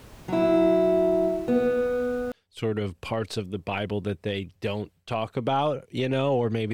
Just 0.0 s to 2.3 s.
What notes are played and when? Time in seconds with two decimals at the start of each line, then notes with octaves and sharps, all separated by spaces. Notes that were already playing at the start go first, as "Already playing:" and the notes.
0.28 F#3 E4
1.48 B3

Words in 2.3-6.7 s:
sort of parts of the Bible that they don't talk about, you know, or maybe